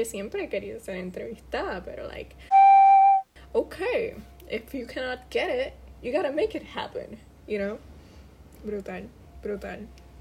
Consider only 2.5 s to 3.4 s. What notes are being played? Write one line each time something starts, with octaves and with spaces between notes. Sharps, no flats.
G5